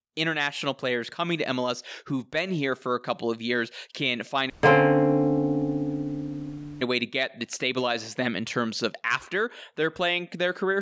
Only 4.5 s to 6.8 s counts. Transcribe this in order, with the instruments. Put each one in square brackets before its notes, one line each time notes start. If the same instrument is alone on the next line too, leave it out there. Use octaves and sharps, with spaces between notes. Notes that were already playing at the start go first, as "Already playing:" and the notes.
[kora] D3 A#3 C4 C#4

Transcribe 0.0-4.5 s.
international players coming to MLS who've been here for a couple of years can find